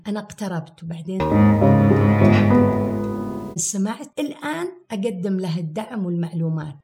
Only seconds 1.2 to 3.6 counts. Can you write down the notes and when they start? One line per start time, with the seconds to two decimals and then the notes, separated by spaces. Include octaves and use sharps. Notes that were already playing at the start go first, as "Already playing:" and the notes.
Already playing: D#2
1.31 G#2 D#4
1.61 G#2 C#3
1.90 G#3
2.21 G1
2.50 B3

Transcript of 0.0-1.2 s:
أنا اقتربت وبعدين